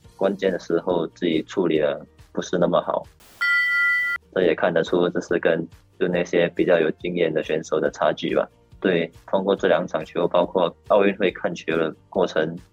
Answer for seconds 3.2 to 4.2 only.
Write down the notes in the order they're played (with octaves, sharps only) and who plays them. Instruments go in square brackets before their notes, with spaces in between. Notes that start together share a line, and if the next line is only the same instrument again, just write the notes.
[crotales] F6 B6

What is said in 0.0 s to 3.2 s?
关键的时候自己处理的不是那么好，